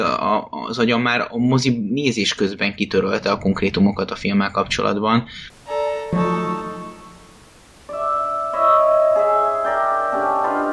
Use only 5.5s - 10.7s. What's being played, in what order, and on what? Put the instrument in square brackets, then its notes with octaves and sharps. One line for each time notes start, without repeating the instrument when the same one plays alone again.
[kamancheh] A4 A#5 [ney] D5
[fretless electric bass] F3 F#3 A3 [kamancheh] D#4 A4 [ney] C#6
[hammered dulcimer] D5 E5
E4 C#5 D#5 E5
G#4 E5
A#4 D5 G5
D3 C#4 G4
D#4 F4 B4 F5